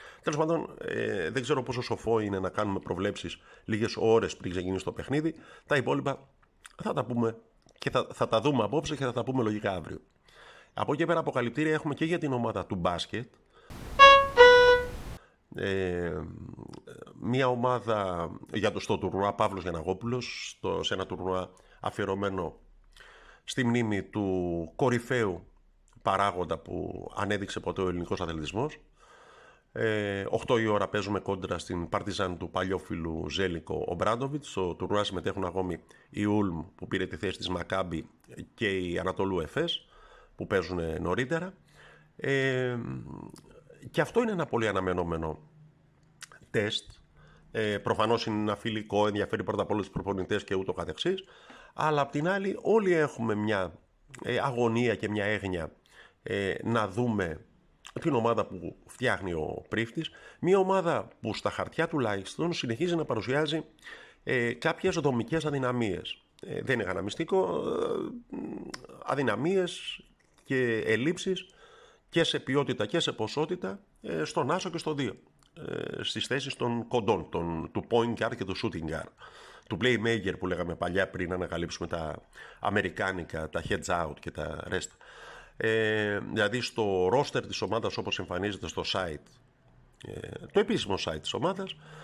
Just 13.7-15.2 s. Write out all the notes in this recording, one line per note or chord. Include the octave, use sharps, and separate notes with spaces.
C#5
B4